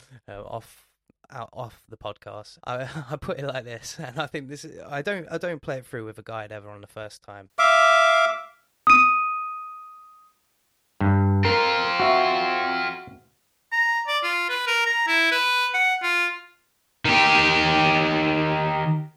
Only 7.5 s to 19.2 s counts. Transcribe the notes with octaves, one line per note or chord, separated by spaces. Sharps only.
E5 F5 D6
D#6 D#7
G2
C4 F4 A#4
F#4 E5
A#5
D5
F4
B4
A#4
A#5
E4
B4
F#5
F4
D#3 G4